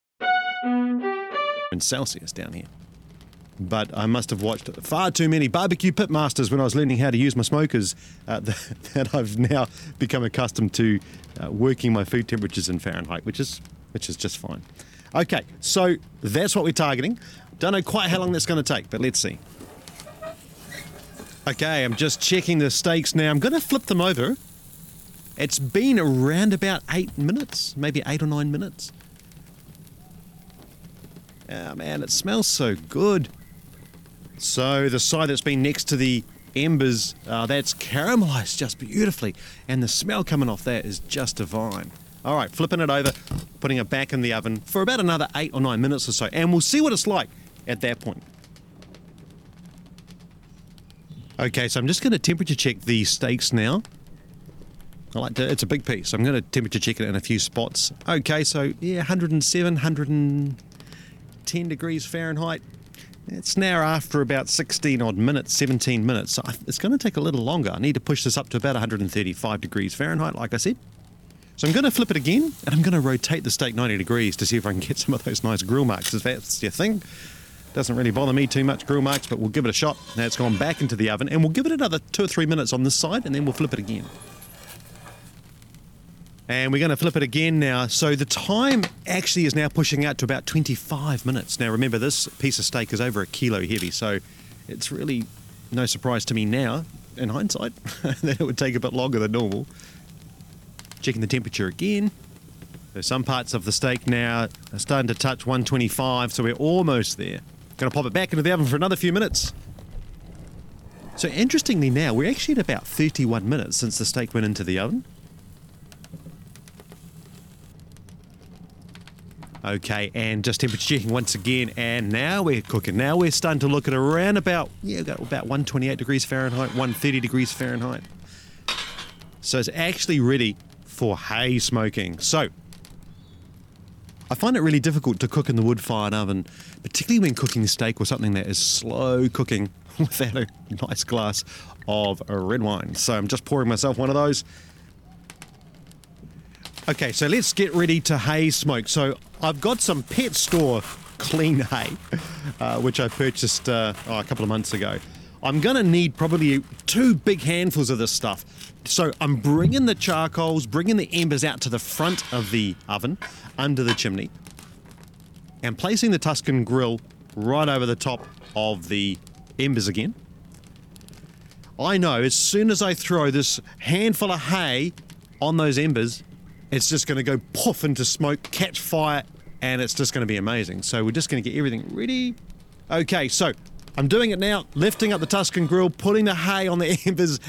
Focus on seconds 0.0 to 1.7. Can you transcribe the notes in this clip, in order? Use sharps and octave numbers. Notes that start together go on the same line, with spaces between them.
F#5
B3
G4
D5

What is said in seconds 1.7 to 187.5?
in Celsius down here but I must have watched far too many barbecue pitmasters when I was learning how to use my smokers uh, that I've now become accustomed to uh, working my food temperatures in Fahrenheit, which is which is just fine. Okay, so that's what we're targeting. Don't know quite how long that's going to take, but let's see. Okay, I'm just checking the steaks now. I'm going to flip them over. It's been around about eight minutes, maybe eight or nine minutes. Oh man, it smells so good. So the side that's been next to the embers, uh, that's caramelized just beautifully, and the smell coming off that is just divine. All right, flipping it over, putting it back in the oven for about another eight or nine minutes or so, and we'll see what it's like at that point. Okay, so I'm just going to temperature check the steaks now. I like to, it's a big piece. So I'm going to temperature check it in a few spots. Okay, so yeah, 107, 110 degrees Fahrenheit. It's now after about 16 odd minutes, 17 minutes. So it's going to take a little longer. I need to push this up to about 135 degrees Fahrenheit, like I said. So I'm going to flip it again and I'm going to rotate the steak 90 degrees to see if I can get some of those nice grill marks. If that's your thing, doesn't really bother me too much, grill marks, but we'll give it a shot. Now it's gone back into the oven and we'll give it another two or three minutes on this side and then we'll flip it again. And we're going to flip it again now. So the time actually is now pushing out to about 25 minutes. Now remember, this piece of steak is over a kilo heavy, so it's really no surprise to me now, in hindsight, that it would take a bit longer than normal. Checking the temperature again. So some parts of the steak now are starting to touch 125, so we're almost there. Going to pop it back into the oven for another few minutes. So interestingly now, we're actually at about 31 minutes since the steak went into the oven. Okay, and just temperature checking once again, and now we're cooking. Now we're starting to look at around about yeah, about 128 degrees Fahrenheit, 130 degrees Fahrenheit. So it's actually ready for hay smoking. So I find it really difficult to cook in the wood-fired oven, particularly when cooking steak or something that is slow cooking without a nice glass of red wine. So I'm just pouring myself one of those. Okay, so let's get ready to hay smoke. So I've got some pet store clean hay, uh, which I purchased uh, oh, a couple of months ago. I'm going to need probably two big handfuls of this stuff. So I'm bringing the charcoals, bringing the embers out to the front of the oven, under the chimney, and placing the Tuscan grill right over the top of the embers again. I know as soon as I throw this handful of hay on those embers, it's just going to go poof into smoke, catch fire, and it's just going to be amazing. So we're just going to get everything ready. Okay, so I'm doing it now, lifting up the Tuscan grill, putting the hay on the embers,